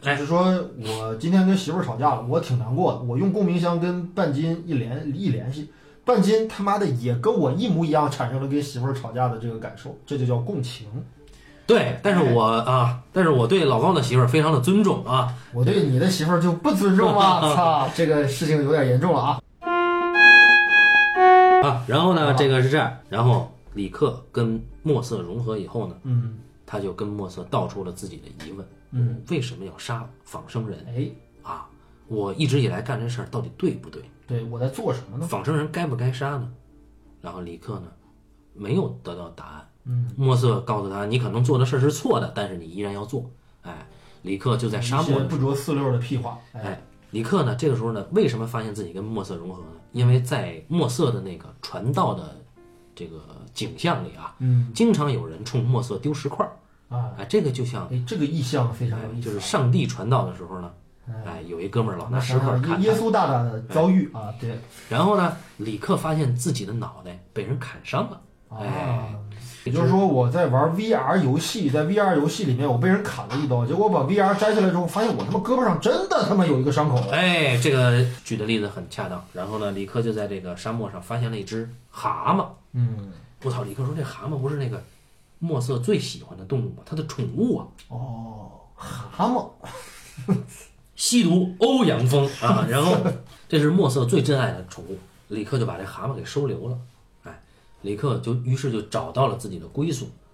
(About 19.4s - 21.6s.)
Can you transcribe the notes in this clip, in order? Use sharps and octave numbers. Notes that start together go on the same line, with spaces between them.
F4
G#5
G#5
F#4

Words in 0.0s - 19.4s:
就哎是说我今天跟媳妇儿吵架了，我挺难过的。我用共鸣箱跟半斤一联一联系，半斤他妈的也跟我一模一样，产生了跟媳妇儿吵架的这个感受，这就叫共情。对，但是我啊，但是我对老高的媳妇儿非常的尊重啊我对你的媳妇儿就不尊重啊？操，这个事情有点严重了啊！